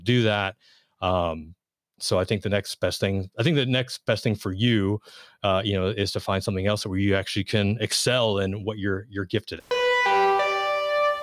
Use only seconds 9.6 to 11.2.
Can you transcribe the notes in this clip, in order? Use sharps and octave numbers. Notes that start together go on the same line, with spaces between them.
B4
G4
D5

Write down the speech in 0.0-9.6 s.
to do that. Um, so I think the next best thing, I think the next best thing for you, uh, you know, is to find something else where you actually can excel in what you're you're gifted